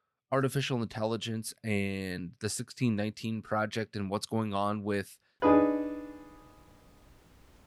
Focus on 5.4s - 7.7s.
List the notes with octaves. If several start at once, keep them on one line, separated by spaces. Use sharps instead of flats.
D4 D#4 G#4 B4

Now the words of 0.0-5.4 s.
artificial intelligence and the 1619 project and what's going on with